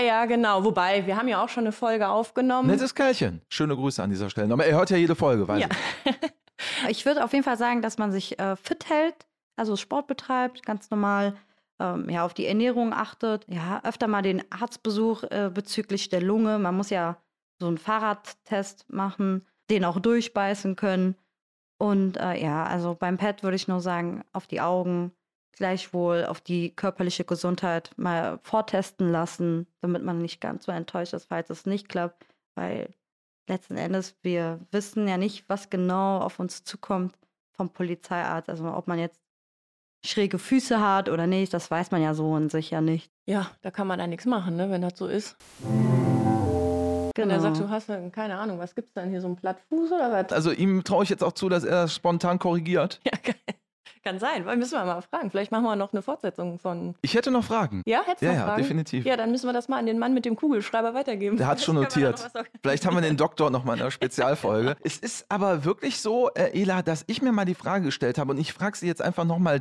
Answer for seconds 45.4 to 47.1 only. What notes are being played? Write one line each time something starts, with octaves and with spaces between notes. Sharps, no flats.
A2 C3 F3 A3
B2
A2
A2
G2
F2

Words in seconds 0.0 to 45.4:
ja, genau. Wobei, wir haben ja auch schon eine Folge aufgenommen. Nettes Kerlchen. Schöne Grüße an dieser Stelle. Aber er hört ja jede Folge, weiß ja. ich. ich würde auf jeden Fall sagen, dass man sich äh, fit hält, also Sport betreibt, ganz normal, ähm, ja, auf die Ernährung achtet, ja, öfter mal den Arztbesuch äh, bezüglich der Lunge. Man muss ja so einen Fahrradtest machen, den auch durchbeißen können. Und äh, ja, also beim Pet würde ich nur sagen, auf die Augen, gleichwohl auf die körperliche Gesundheit mal vortesten lassen, damit man nicht ganz so enttäuscht ist, falls es nicht klappt, weil letzten Endes wir wissen ja nicht, was genau auf uns zukommt vom Polizeiarzt. Also ob man jetzt schräge Füße hat oder nicht, das weiß man ja so und sicher nicht. Ja, da kann man ja nichts machen, ne, wenn das so ist.